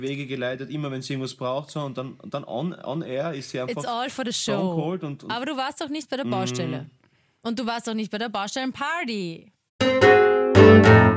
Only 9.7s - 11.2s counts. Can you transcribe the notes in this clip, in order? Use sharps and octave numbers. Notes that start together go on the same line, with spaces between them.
C4
C4 F#4 G#4
G2 G3 A3
F2 A2 D#4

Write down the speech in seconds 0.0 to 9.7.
Wege geleitet, immer wenn sie irgendwas braucht, so, und dann, dann on, on air ist sie einfach It's all for the show. und, und Aber du warst doch nicht bei der Baustelle. Mm. Und du warst doch nicht bei der Baustellenparty.